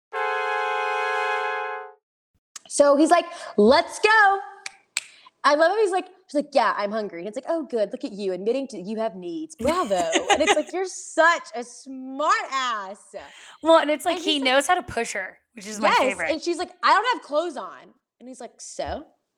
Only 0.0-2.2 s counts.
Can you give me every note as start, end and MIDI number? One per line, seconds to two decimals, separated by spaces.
0.14 1.92 68
0.14 1.92 69
0.14 1.92 72
0.14 1.92 78
0.14 1.92 80